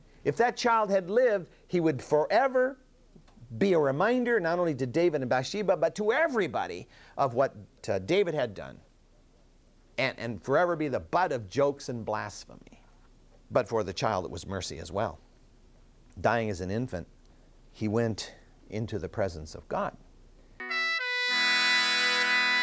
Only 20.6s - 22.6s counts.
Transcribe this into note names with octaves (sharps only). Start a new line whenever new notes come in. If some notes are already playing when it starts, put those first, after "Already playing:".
Already playing: B3 F#4
E5
B4
G#3 B3 E4
B4